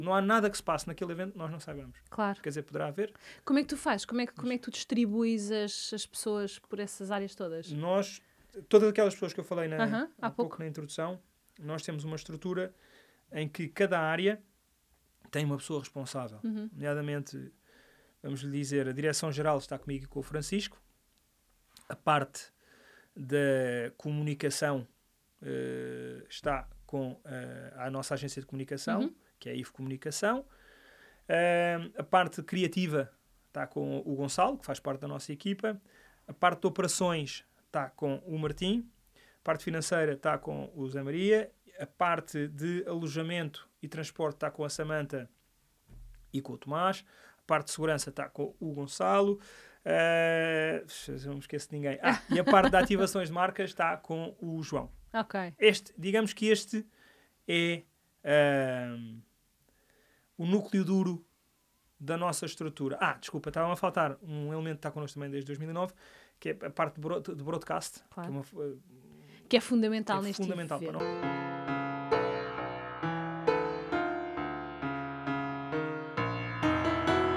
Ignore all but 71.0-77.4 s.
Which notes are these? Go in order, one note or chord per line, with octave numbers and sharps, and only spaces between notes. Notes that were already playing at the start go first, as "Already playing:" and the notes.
Already playing: F3 A4 B4
C#3
C#3
B1 A4 B4
B1
E3
D2 A4 B4
D2 D#4 F4
D2
C#3
C#3
D#3
A#1
F1 D#4
E4
F1 E4 F#4